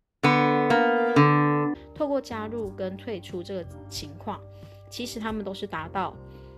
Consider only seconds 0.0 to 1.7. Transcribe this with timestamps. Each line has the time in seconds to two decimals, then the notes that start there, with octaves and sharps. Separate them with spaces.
0.23 D3 B3
0.70 A#3
1.16 D3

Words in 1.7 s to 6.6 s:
透过加入跟退出这个情况，其实他们都是达到